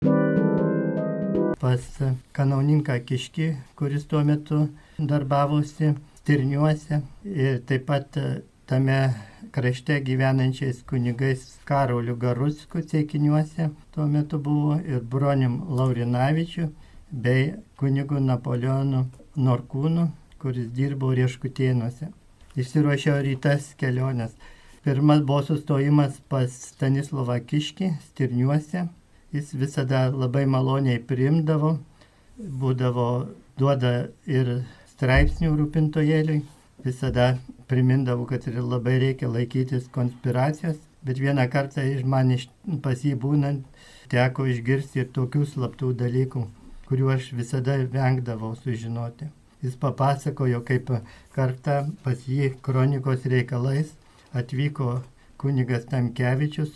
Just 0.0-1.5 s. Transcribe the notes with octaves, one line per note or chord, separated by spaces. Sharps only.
D#3 G3 C4 B4 D5
E3 G3 G#3 A4
E3 C5
D#5
G3
D#4 F4 G4 B4